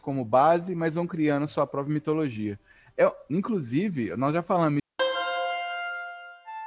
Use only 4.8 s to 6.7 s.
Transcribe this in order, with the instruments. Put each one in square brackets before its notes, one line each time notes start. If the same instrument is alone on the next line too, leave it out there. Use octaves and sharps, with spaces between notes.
[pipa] C5
[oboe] F5
A5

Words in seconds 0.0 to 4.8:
como base, mas vão criando sua própria mitologia. Eu, inclusive, nós já falamos